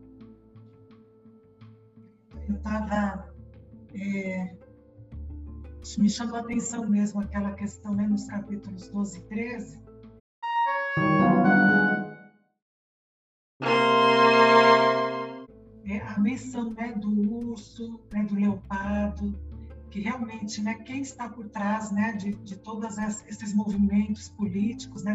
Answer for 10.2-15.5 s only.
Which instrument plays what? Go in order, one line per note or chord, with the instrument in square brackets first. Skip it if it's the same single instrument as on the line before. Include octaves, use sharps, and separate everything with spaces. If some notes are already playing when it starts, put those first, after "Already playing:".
[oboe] A#5
C#5
[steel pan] D#3 G3
F#3 B3 F4
[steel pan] G3 D4 D#4 [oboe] F#5
[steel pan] G#3
[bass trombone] C3 [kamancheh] A#3 C6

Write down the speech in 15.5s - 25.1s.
é, a menção né, do urso, né, do leopardo, que realmente, né, quem está por trás, né, de, de todos esses movimentos políticos, né,